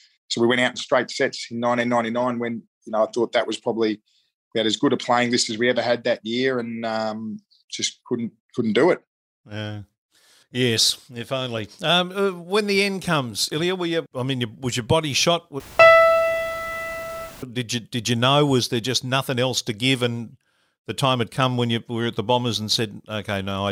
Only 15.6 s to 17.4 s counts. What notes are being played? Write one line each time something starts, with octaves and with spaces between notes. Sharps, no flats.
E5 E7